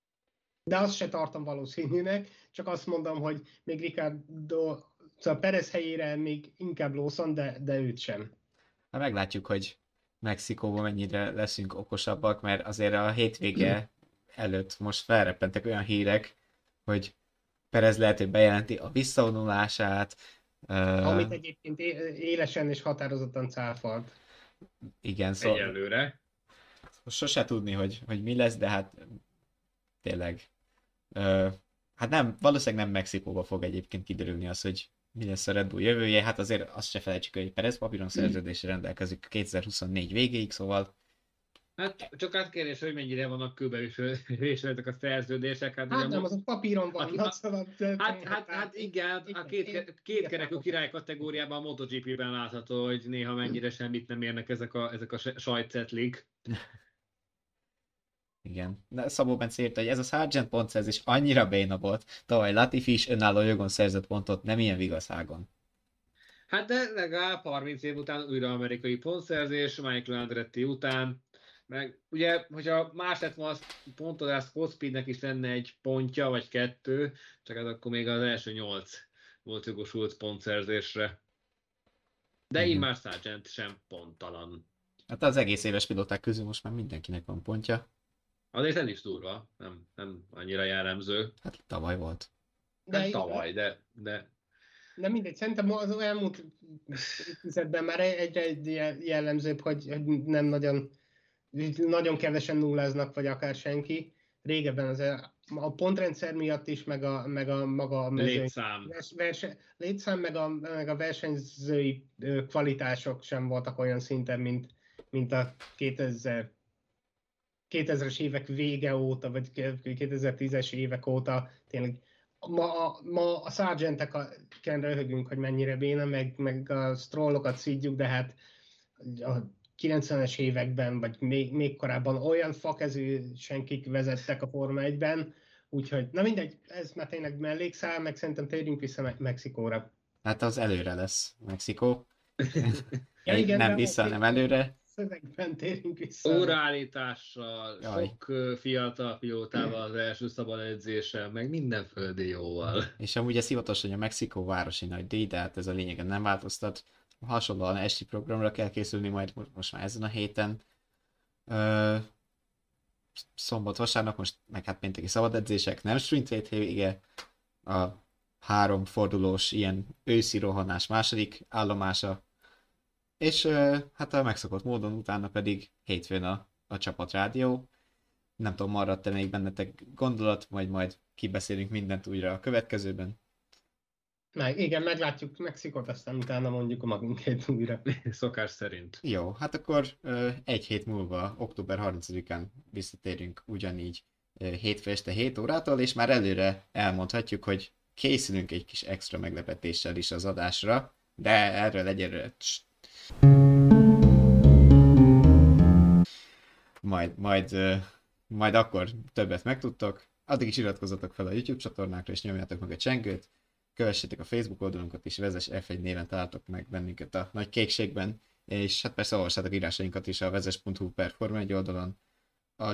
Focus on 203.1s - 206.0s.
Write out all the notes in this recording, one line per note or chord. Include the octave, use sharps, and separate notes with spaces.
C#3
A3
C2
C#2
C#3
C3
D#2
F2